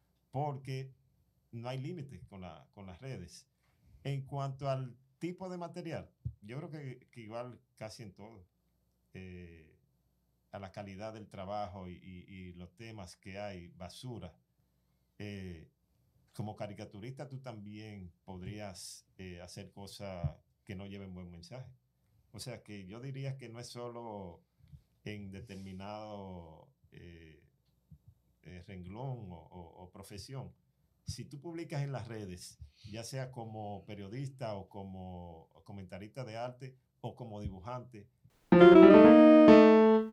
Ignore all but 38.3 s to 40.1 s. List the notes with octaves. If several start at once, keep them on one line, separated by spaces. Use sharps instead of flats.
F3
F#3 F4
F#3 E4
G3
A3 D#4
A#3
A3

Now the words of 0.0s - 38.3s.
porque no hay límites con, la, con las redes. En cuanto al tipo de material, yo creo que, que igual casi en todo. eh, a la calidad del trabajo y- y los temas que hay, basura. Eh, como caricaturista tú también podrías eh, hacer cosas que no lleven buen mensaje. O sea que yo diría que no es solo en determinado eh, eh, renglón o, o- o profesión. Si tú publicas en las redes, ya sea como periodista o como comentarista de arte o como dibujante